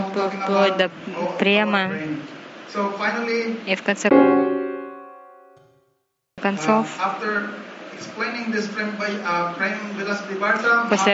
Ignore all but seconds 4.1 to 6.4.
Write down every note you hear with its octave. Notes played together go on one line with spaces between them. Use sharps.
C#4 F#4 G4 C5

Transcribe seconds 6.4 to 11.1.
концов, После